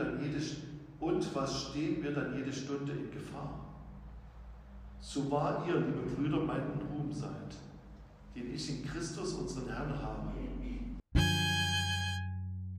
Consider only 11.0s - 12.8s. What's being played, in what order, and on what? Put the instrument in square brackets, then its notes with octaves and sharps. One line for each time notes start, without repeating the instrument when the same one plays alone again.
[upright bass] F#2 [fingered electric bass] D3 F3 [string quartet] G#5 G6 G#6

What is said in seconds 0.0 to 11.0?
dann jede, und was stehen wir dann jede Stunde in Gefahr? so wahr ihr, liebe Brüder, meinen Ruhm seid, den ich in Christus, unseren Herrn, habe.